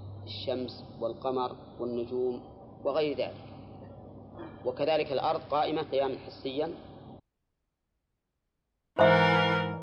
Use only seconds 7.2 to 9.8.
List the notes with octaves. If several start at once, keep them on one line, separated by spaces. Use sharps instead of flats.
G#2 E3 A#4 C5 E5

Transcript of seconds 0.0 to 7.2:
الشمس والقمر والنجوم وغير ذلك. وكذلك الأرض قائمة قياما حسيا